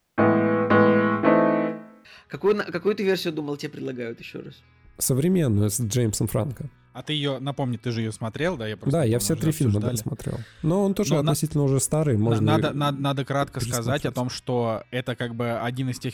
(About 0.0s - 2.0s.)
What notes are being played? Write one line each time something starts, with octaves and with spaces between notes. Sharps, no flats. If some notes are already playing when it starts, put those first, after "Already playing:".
A2 E3 G#3 B3
A2 E3 G#3 B3
E3 A3 C4 D#4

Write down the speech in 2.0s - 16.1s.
Какую, какую ты версию думал, тебе предлагают еще раз? Современную, с Джеймсом Франко. А ты ее, напомни, ты же ее смотрел, да? Я просто да, я все три фильма да, смотрел. Но он тоже Но относительно на... уже старый. Можно надо, надо, надо кратко сказать о том, что это как бы один из тех